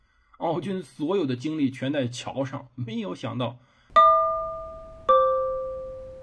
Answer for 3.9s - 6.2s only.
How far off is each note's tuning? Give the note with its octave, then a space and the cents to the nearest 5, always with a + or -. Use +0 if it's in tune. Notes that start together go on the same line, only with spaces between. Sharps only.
E5 -30 D6 +45
C5 +0 D6 +0